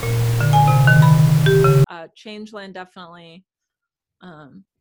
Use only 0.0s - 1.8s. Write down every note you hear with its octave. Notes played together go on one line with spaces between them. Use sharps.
A#2
D3
G#5
C3
D#3
B5
G4
C#3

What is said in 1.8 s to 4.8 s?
Uh, Changeland definitely um,